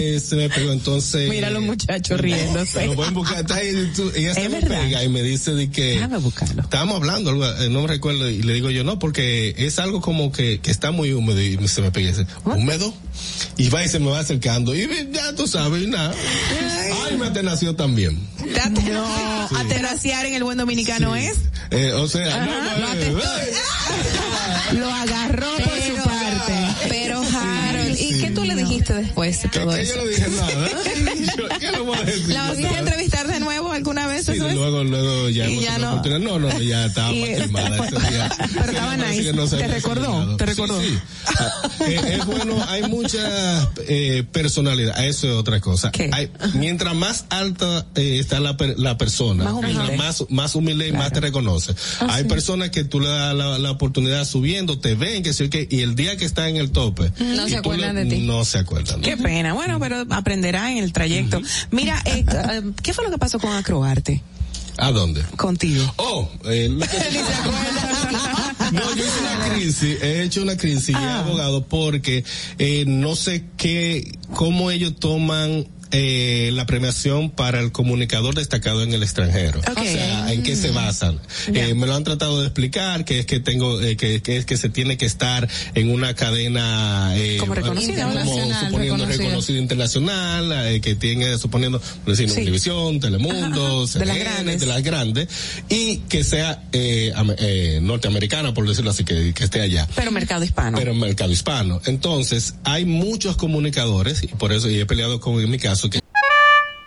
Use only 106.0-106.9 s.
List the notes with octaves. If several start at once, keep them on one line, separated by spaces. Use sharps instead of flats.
G#5
C#5
D5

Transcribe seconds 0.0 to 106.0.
eh, se me pegó, entonces. Mira los muchachos riéndose. Lo pueden buscar, está ahí, tú- ella se me verdad. pega y me dice de que. Déjame buscarlo. Estábamos hablando, eh, no me recuerdo, y le digo yo, no, porque es algo como que, que está muy húmedo y se me pega y dice, ¿húmedo? Y va y se me va acercando y ya tú sabes, nada. Ay, me atenació también. No, atenaciar en el buen dominicano es. Eh, o sea, Ajá, no, no, lo eh, Lo agarró por su parte. Pero Harold, ¿y qué tú le dijiste después de todo que eso? yo no dije nada. Yo, ¿Qué le voy a decir? ¿La volviste a entrevistar de nuevo alguna vez? Sí, eso es? luego, luego ya, Y ya no. No, no, ya estaba quemada ese día. Pero estaba nice. no Te recordó, te recordó. sí. Ah, eh, es bueno, hay mucha eh, personalidad, eso es otra cosa. Hay, mientras más alta eh, está la, la persona, Más humilde. más, más humilde y más te reconoce. Ah, hay sí. personas que tú le das la, la oportunidad subiendo, te ven, que sí, que, y el día que está en el tope, No se acuerdan le- de ti. No se acuerdan. Qué pena. Bueno, pero aprenderá en el trayecto. Mira, eh, eh, ¿qué fue lo que pasó con Acroarte? ¿A dónde? Contigo. Oh, eh, No, yo hice una crisis, he hecho una crisis y he abogado porque eh, no sé qué, cómo ellos toman eh, la premiación para el comunicador destacado en el extranjero. O sea, ¿en qué se basan? Eh, me lo han tratado de explicar, que es que tengo, eh, que, que es que se tiene que estar en una cadena eh, Como reconocida, como suponiendo reconocida. internacional, eh, que tiene, suponiendo, por decir, Sí. Televisión, Telemundo, Ajá, ajá. De las grandes. de las grandes, y que sea eh, am- eh, norteamericana, por decirlo así, que, que esté allá. Pero mercado hispano. Pero mercado hispano. Entonces, hay muchos comunicadores, y por eso y he peleado con en mi caso, que